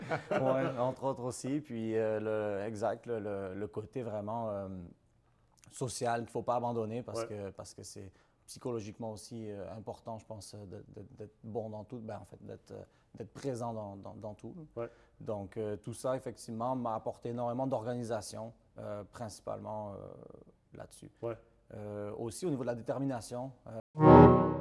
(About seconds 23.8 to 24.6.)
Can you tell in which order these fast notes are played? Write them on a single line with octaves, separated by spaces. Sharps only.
D#3 B2 F#3 E2